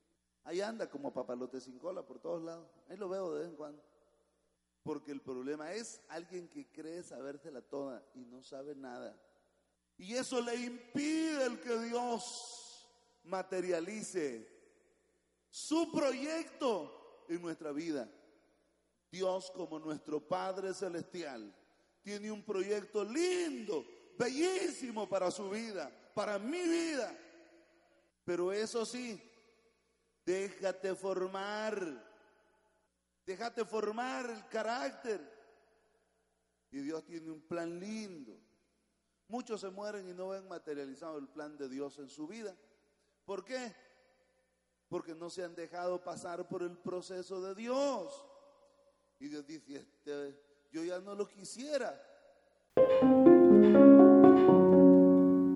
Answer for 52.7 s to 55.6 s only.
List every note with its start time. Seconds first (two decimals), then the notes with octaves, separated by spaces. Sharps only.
52.77 C5
53.02 C4
53.26 F4
53.50 G#3
53.74 C#4
53.99 F#4
54.24 F#4
54.48 F#3
54.72 C#4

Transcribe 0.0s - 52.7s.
Ahí anda como papalote sin cola por todos lados. Ahí lo veo de vez en cuando. Porque el problema es alguien que cree sabérsela toda y no sabe nada. Y eso le impide el que Dios materialice su proyecto en nuestra vida. Dios como nuestro Padre Celestial tiene un proyecto lindo, bellísimo para su vida, para mi vida. Pero eso sí, déjate formar, déjate formar el carácter. Y Dios tiene un plan lindo. Muchos se mueren y no ven materializado el plan de Dios en su vida. ¿Por qué? Porque no se han dejado pasar por el proceso de Dios. Y Dios dice, este, yo ya no lo quisiera